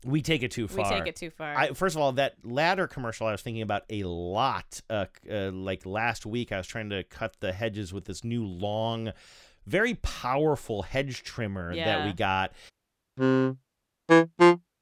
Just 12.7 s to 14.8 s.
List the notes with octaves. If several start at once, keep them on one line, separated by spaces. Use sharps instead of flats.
C3
E3
F3